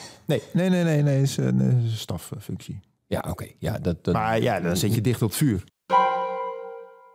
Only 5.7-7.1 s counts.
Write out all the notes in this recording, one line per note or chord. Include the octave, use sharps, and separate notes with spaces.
A#4 C5 G5 B5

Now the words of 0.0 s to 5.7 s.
nee, nee, nee, nee, nee, is een, een staffunctie. Ja, oké. Ja, dat, dat, Maar ja, dan zit je dicht op het vuur.